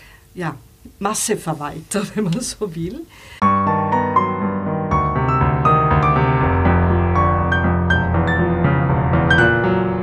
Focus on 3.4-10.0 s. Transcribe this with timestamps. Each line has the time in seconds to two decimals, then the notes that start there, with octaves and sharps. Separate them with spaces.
3.42 G2 C#6
3.66 D#3 A5
3.91 B3 A#5
4.16 F#3 C6
4.41 G2
4.66 D#3
4.91 D2 C#6
5.15 C3
5.28 E6
5.41 D2
5.65 D#3 D#6
5.91 D2
6.03 D6
6.16 C3
6.40 F1
6.65 F2
6.90 F3
7.15 D3 C#6
7.40 F1
7.52 G6
7.64 F2
7.90 E1 G6
8.14 E2
8.27 A6
8.39 F3
8.64 C#3
8.89 E1
9.13 E2
9.30 G6
9.38 A#2 F#6
9.64 F#3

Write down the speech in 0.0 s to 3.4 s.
ja, Masseverwalter, wenn man so will.